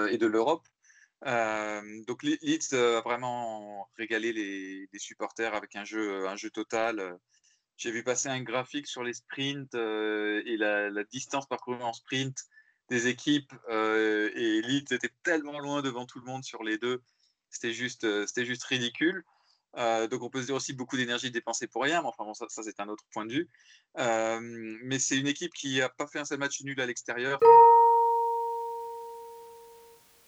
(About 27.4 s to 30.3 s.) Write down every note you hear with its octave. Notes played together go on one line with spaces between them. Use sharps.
A#4 A#5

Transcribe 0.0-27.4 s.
et de l'Europe. Donc Leeds a vraiment régalé les, supporters avec un jeu, un jeu total. J'ai vu passer un graphique sur les sprints et la, distance parcourue en sprint des équipes et Leeds était tellement loin devant tout le monde sur les deux. C'était juste, c'était juste ridicule. Euh, donc on peut se dire aussi beaucoup d'énergie dépensée pour rien, mais enfin bon, ça, c'est un autre point de vue. Euh, mais c'est une équipe qui n'a pas fait un seul match nul à l'extérieur,